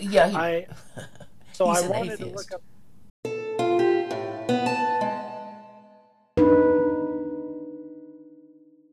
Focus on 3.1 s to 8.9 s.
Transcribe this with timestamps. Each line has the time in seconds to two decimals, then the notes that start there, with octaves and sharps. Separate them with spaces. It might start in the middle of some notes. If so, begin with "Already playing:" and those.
3.25 A4
3.59 F4
3.79 G4
4.11 A2
4.49 B3
4.66 A5
5.01 G#3
6.37 D4 D#4 B4